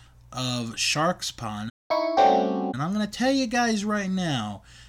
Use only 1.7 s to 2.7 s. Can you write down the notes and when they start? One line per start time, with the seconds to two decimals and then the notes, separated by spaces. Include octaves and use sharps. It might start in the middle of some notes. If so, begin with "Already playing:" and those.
1.90 D#4 E4 C#6
2.17 G3 A3 C4 C#4 F#4 G4